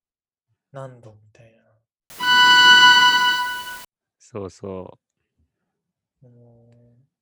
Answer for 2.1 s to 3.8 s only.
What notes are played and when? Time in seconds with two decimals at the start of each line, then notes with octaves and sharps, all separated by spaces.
2.24 B5 F#6